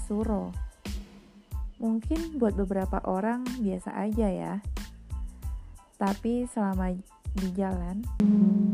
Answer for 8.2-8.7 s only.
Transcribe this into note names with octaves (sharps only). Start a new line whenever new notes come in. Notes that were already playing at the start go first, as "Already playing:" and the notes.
Already playing: F#3 G#3
G#3
F#3